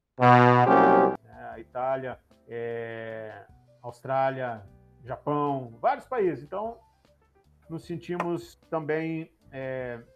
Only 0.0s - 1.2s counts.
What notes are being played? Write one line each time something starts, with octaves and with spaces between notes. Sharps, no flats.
B2
C2 F#3 A#3 C#4 G4 C5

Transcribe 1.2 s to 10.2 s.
a Itália, é, Austrália, Japão, vários países. Então, nos sentimos também é,